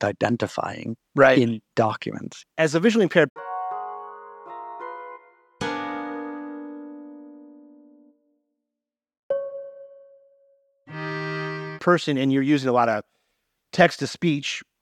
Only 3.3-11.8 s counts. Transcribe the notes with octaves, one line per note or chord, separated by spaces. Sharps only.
A#4 C5 C#5 F#5
G#3
F4 E5 F5 A#5
F4 B4 C6
A#3 B3 D4 G#4 A#4
C#5
D#3 G4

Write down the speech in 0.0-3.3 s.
identifying right. in documents. As a visually impaired